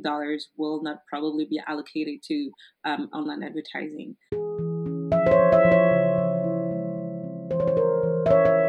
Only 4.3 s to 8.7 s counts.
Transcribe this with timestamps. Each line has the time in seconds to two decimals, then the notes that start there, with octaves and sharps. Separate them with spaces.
4.32 E3 G#4
4.59 E3
4.86 C#4
5.12 F3 E5
5.26 C5
5.31 C#5
5.39 F3
5.52 E5
5.65 F3
5.72 C#5
5.91 C#3
6.18 F3
6.44 E4
6.71 G#3
6.98 E3
7.24 C4
7.51 E3 C5
7.60 C#5
7.67 C5
7.77 E3 A#4
8.03 E3
8.26 E5
8.30 C#4 C#5
8.45 E5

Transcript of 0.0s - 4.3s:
dollars will not probably be allocated to um, online advertising.